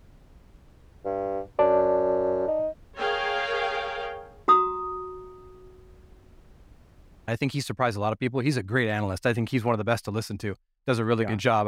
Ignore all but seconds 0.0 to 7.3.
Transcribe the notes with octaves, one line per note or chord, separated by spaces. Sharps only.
G2
F#2 D5 A5
D#4
G#4 A#4 C#5 F5 G5
F#4 A#5 D#6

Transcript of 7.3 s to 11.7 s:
I think he surprised a lot of people. He's a great analyst. I think he's one of the best to listen to. Does a really yeah. good job.